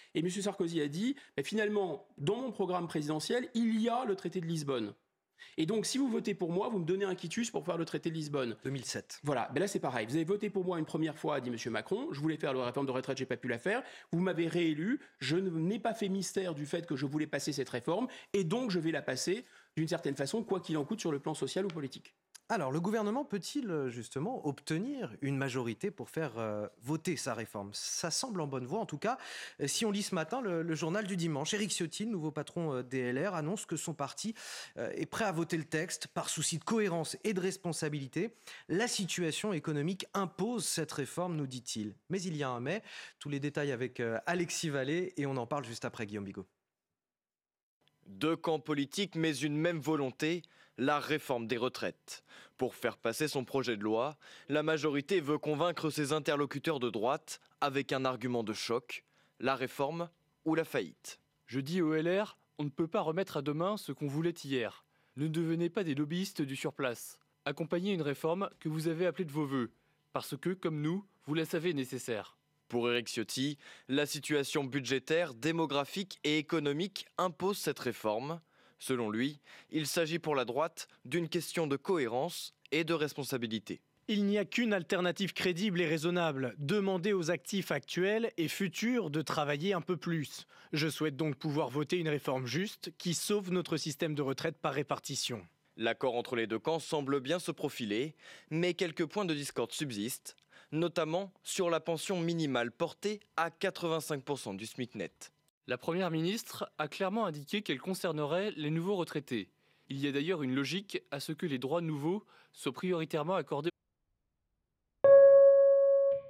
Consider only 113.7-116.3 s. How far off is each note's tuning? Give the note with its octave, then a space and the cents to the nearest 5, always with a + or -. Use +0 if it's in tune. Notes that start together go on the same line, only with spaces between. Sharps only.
C#5 -5